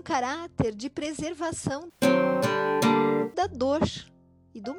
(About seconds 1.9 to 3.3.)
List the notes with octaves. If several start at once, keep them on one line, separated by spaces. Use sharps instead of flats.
G2 D#3 F#3 C4
D3 G3 D4
D3 G3 A#3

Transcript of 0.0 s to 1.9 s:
caráter de preservação